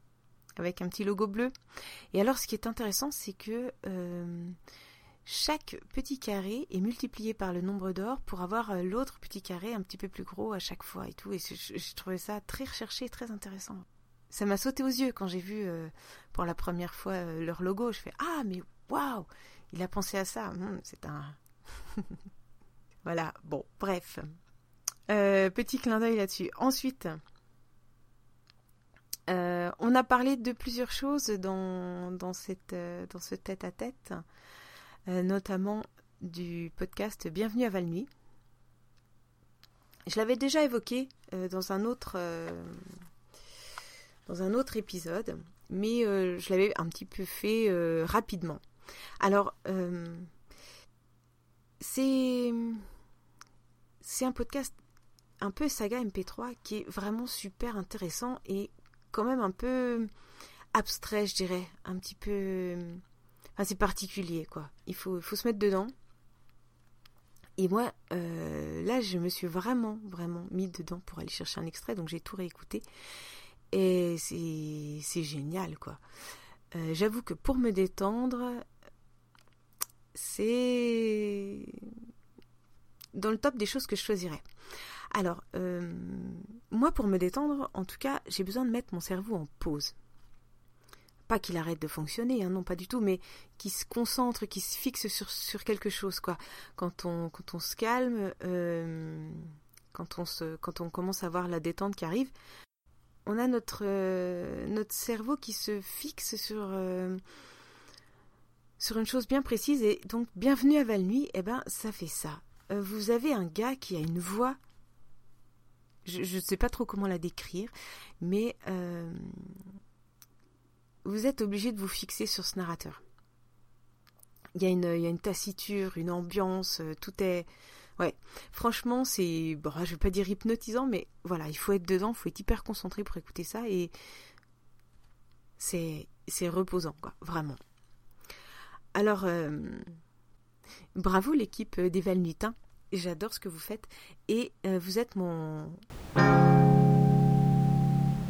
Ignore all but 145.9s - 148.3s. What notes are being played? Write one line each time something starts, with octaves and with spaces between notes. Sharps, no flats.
C#3 F3 G#3 G5